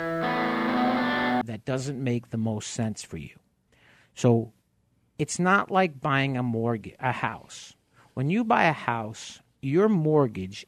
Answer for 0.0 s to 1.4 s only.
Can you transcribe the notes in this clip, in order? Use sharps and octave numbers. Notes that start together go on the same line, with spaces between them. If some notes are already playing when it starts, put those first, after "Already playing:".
Already playing: E3
A2 B3
B2 C4
B3
C4
D4
B2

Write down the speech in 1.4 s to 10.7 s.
that doesn't make the most sense for you. So it's not like buying a mortgage a house. When you buy a house, your mortgage